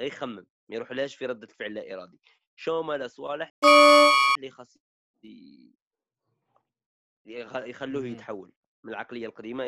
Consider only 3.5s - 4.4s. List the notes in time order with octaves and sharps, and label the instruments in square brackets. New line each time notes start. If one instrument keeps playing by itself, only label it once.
[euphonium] D4 [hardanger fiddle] C#6 [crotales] D#6 D7